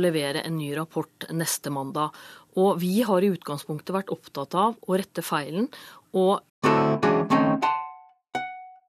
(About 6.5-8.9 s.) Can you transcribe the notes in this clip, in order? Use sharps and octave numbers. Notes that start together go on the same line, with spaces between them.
D3 A3 C4 E4 F#4 A4
E3 G#3 C#4 D4 F#4 G#4
D#3 A3 C4 C#4 D#4
F#5 A5 C6
F#5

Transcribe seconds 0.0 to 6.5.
å levere en ny rapport neste mandag. Og vi har i utgangspunktet vært opptatt av å rette feilen og